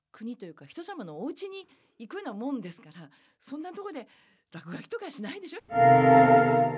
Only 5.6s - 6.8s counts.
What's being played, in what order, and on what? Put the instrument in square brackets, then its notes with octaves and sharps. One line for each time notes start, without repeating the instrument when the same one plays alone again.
[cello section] C3 D#3 B3 A4 A#4 F5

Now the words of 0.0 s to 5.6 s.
国というか人様のお家に行くようなもんですからそんなとこで落書きとかしないでしょ？